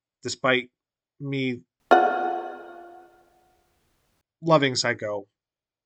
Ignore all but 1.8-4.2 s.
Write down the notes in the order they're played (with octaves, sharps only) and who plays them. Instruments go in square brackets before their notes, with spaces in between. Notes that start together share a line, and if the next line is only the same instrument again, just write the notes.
[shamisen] F4 F#5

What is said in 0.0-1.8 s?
despite me